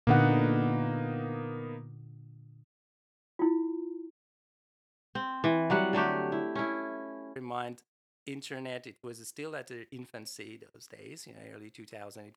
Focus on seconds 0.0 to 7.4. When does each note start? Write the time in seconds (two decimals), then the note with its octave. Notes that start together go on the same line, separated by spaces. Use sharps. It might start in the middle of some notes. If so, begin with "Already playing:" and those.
0.07 A#2 D3 A#3 B3 D#4 F#5
3.39 E4 F4
5.15 C4
5.44 E3
5.70 F#3 G3 F#5
5.93 D3 F#3 A3 G4
6.32 E4
6.55 C#4 E4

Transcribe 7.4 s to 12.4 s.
in mind, internet, it was still at the infancy those days, you know, early 2000, it